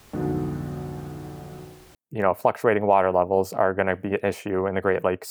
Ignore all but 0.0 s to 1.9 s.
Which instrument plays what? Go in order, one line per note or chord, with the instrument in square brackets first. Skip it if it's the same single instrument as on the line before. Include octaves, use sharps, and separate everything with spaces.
[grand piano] B1 F2 G#2 B2 D3